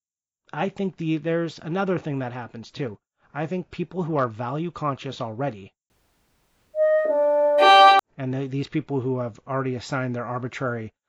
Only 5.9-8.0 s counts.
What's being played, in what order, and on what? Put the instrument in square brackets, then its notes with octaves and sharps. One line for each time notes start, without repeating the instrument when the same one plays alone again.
[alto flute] D#5
D4
[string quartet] G4